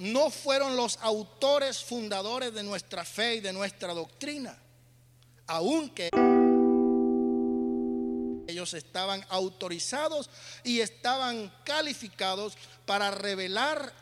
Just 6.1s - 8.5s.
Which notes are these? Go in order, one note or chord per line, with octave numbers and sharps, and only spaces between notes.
B3 E4 G4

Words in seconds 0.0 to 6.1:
no fueron los autores fundadores de nuestra fe y de nuestra doctrina aunque